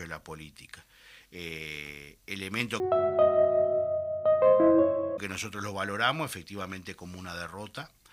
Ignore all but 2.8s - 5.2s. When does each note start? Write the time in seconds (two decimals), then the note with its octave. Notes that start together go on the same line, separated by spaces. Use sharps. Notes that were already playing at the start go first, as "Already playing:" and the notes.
Already playing: F#4
2.92 E5
3.19 D#5
4.25 D#5
4.42 C5
4.60 E4
4.79 C#5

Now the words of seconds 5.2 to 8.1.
que nosotros lo valoramos efectivamente como una derrota,